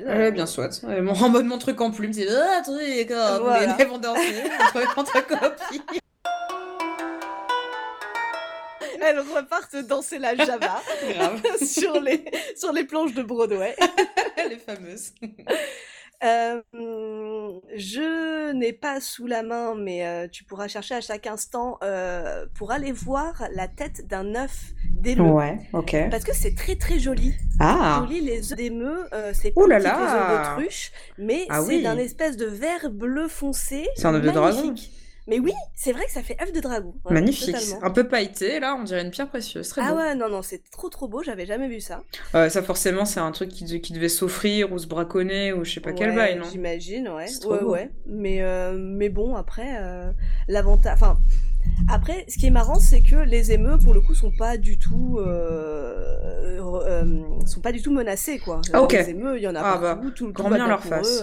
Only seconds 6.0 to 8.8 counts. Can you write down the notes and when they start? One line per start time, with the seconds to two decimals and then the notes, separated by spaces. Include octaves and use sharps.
6.25 F5
6.49 F#4
6.80 E4
6.99 C3
7.22 G3
7.49 B4
7.73 A4
8.01 G#3
8.15 A#4
8.33 E5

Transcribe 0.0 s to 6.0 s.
Ouais, bien soit. Mon- En mode mon truc en plume, c'est ah, truc, ah, Voilà. elles vont danser entre, copines.